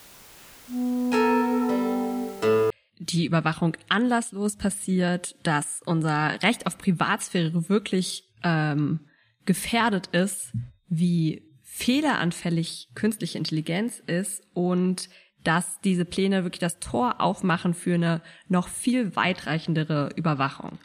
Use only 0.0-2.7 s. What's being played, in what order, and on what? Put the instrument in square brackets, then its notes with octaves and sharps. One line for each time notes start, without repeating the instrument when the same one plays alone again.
[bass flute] B3
[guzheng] A4 A#4 G#5
G3
A2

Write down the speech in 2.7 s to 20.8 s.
die Überwachung anlasslos passiert, dass unser Recht auf Privatsphäre wirklich ähm, gefährdet ist, wie fehleranfällig künstliche Intelligenz ist und dass diese Pläne wirklich das Tor aufmachen für eine noch viel weitreichendere Überwachung.